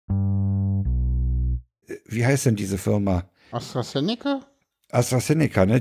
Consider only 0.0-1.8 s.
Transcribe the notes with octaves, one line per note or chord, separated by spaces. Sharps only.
G2
B1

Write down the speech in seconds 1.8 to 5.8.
wie heißt denn diese Firma? AstraZeneca? AstraZeneca, ne?